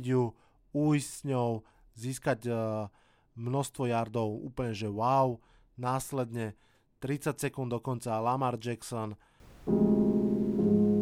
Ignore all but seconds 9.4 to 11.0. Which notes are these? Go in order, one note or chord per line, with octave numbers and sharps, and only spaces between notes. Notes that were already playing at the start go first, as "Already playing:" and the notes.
D2 C3 F3 G#3
G#2 F3 G#3